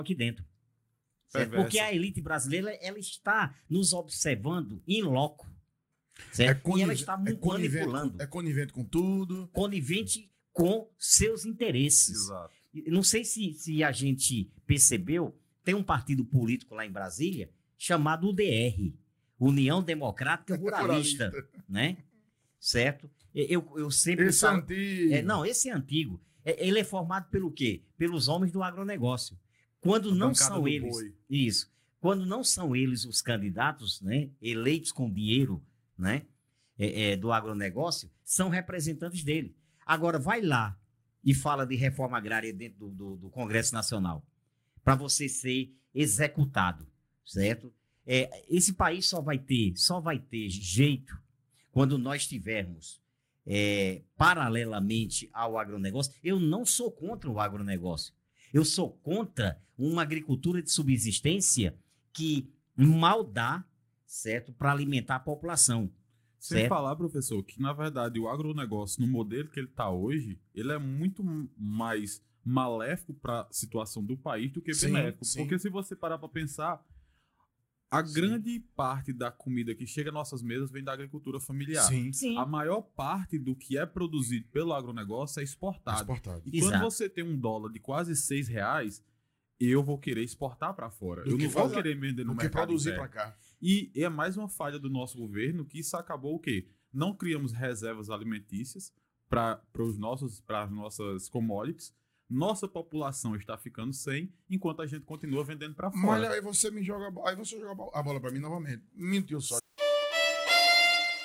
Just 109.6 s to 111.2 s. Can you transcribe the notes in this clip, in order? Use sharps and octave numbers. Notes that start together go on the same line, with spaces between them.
D5
E5
F5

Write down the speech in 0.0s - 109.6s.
aqui dentro. Certo? Perversa. Porque a elite brasileira, ela está nos observando em loco. É, Certo? e conive- ela está é manipulando é conivente com tudo. conivente com seus interesses. Exato. E Não sei se, se a gente percebeu, tem um partido político lá em Brasília chamado UDR, União Democrática Ruralista, né? Certo? Eu, eu sempre Esse falo- antigo. é, não, esse é antigo. É, Ele é formado pelo quê? Pelos homens do agronegócio. Quando não são eles. boi. Isso. Quando não são eles os candidatos, né? Eleitos com dinheiro, né? é, é, do agronegócio, são representantes dele. Agora, vai lá e fala de reforma agrária dentro do, do- do Congresso Nacional, para você ser executado, certo? É, esse país só vai ter, só vai ter jeito quando nós tivermos é, paralelamente ao agronegócio. Eu não sou contra o agronegócio. Eu sou contra uma agricultura de subsistência que mal dá, certo, para alimentar a população. Sem Certo. falar, professor, que na verdade o agronegócio, no modelo que ele está hoje, ele é muito mais maléfico para a situação do país do que Sim, benéfico. sim. Porque se você parar para pensar, a Sim. grande parte da comida que chega às nossas mesas vem da agricultura familiar. Sim. Sim. A maior parte do que é produzido pelo agronegócio é exportado. Exportado. E quando Exato. você tem um dólar de quase seis reais, eu vou querer exportar para fora. Do eu que não vou fazer- querer vender no Do que mercado produzir interno. para cá. E é mais uma falha do nosso governo que isso acabou o quê? Não criamos reservas alimentícias para os nossos para as nossas commodities. Nossa população está ficando sem, enquanto a gente continua vendendo para Mas fora. aí você me joga. Aí você joga a bo- a bola para mim novamente. Mentiu só.